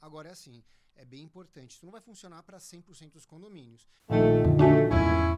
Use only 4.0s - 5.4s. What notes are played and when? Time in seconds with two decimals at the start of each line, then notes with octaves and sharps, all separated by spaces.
4.10 A#1 A#2 D#3 A3
4.45 F2 D3
4.59 A3 D4 F#4 G#5
4.91 E2 G#2 B2 C#4 E4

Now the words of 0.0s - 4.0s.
Agora é assim, é bem importante. Isso não vai funcionar para 100% dos condomínios.